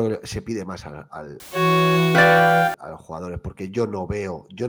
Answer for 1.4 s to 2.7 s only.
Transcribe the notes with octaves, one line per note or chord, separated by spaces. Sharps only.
E3 F#4 C#5
B4 D5 F5 G5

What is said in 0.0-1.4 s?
creo que se pide más a,